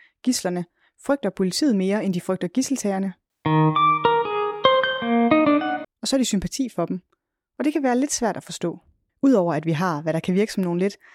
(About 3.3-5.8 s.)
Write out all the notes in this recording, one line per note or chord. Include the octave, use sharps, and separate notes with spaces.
D#3
D6
A#4
G#4
C5
G6
A#3
D#4
D4
F#5